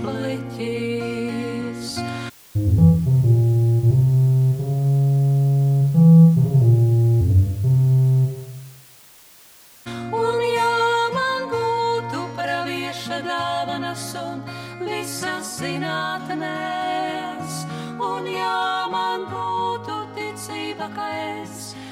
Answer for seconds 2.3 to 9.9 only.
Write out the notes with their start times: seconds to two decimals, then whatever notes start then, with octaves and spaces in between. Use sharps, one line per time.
2.55 G#2
2.67 F2
2.78 E3
3.06 C3
3.23 A#2
3.83 A#2
3.90 C3
4.59 C#3
5.94 E3
6.36 C3
6.44 C#3
6.53 C3
6.61 A#2
7.21 F2
7.29 G2
7.64 C3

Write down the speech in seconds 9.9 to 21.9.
Un ja man būtu pravieša dāvanas un visas zinātnēs, un ja man būtu ticība, ka es